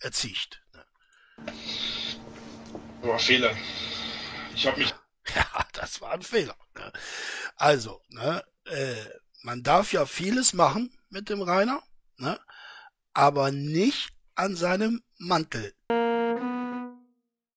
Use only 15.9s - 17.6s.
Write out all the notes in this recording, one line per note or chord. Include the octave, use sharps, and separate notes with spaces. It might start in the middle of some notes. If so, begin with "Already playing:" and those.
Already playing: A#3
B3